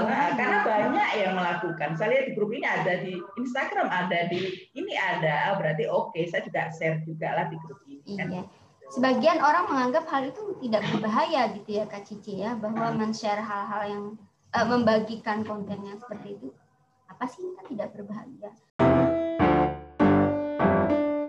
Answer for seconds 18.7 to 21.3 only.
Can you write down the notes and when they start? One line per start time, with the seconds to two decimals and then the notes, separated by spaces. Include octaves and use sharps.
18.79 F1 E2 C3 E4
19.39 D2 D3 F3
20.00 G1 G2 D3 G3 D4
20.59 G1 F2 E3 G3 E4
20.89 D4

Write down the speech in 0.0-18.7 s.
Nah, karena banyak yang melakukan. Saya lihat di grup ini ada di Instagram, ada di ini ada. Oh, berarti oke, okay. saya juga share juga lah di grup ini. Kan? Iya. Sebagian orang menganggap hal itu tidak berbahaya gitu ya Kak Cici ya, bahwa hmm. men-share hal-hal yang uh, membagikan konten yang seperti itu apa sih kan tidak berbahaya.